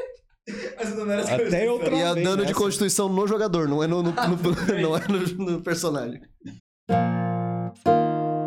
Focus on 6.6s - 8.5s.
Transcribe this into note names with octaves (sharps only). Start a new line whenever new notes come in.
A#2 F3 A#3
D#3 A#3 F4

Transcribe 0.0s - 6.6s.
As Até outra E é vez dano de nessa. constituição no jogador, não é no, no- no- não é no, no personagem.